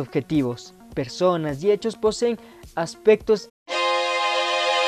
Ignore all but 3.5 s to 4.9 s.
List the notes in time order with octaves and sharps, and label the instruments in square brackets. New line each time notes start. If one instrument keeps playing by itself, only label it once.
[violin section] F4 C5 D#5 G#5